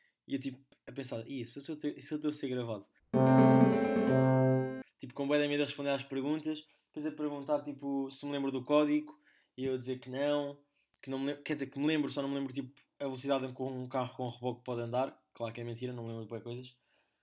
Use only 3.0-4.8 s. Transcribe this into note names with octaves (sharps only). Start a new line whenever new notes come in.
C3 A3
C4
A3
G#3
A3
C4
C4
A3
C3 C4